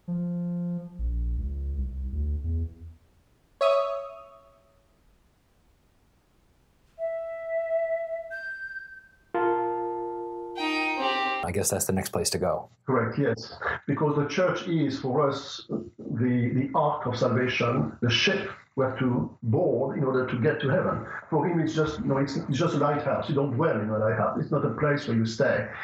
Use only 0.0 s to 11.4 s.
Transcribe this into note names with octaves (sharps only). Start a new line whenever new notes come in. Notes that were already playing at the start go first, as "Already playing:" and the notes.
F3
A#1
C#2
C2
D2
E2
C#5 E5 D#6
E5
G6
F4 A#4 A5
D#4 G5
C4 G4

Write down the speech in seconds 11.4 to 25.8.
I guess that's the next place to go. Correct, yes. Because the church is for us the, the ark of salvation, the ship we have to board in order to get to heaven. For him, it's just you know, it's, it's just a lighthouse. You don't dwell in a lighthouse. It's not a place where you stay.